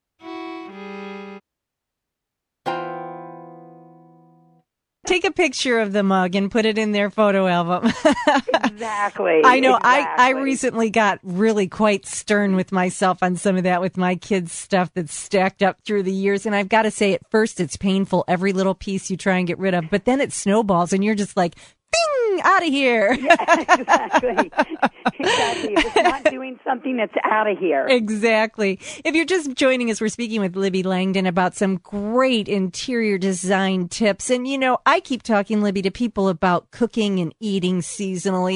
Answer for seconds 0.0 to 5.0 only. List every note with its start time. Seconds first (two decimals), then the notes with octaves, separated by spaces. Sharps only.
0.21 E4 F#4
0.71 G3 G#4
2.66 E3 B3 F4 C5 G5 A#5